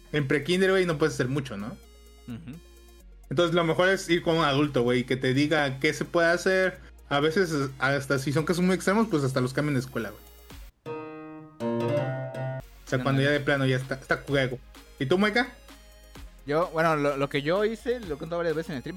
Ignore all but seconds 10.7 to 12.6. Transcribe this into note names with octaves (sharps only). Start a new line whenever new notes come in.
D#3
A#2
D#3
D3
C3
C3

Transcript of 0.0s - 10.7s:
en pre-kinder, güey, y no puedes hacer mucho, ¿no? Entonces lo mejor es ir con un adulto, güey, que te diga qué se puede hacer. A veces, hasta si son casos muy extremos, pues hasta los cambian de escuela, güey.